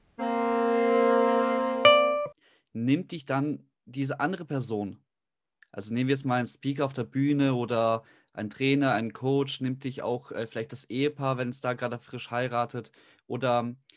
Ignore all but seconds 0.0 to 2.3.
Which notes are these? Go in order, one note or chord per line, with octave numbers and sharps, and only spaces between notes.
A#3 C4
D5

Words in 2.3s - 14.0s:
nimmt dich dann diese andere Person, also nehmen wir jetzt mal einen Speaker auf der Bühne oder ein Trainer, ein Coach, nimmt dich auch äh, vielleicht das Ehepaar, wenn es da gerade frisch heiratet oder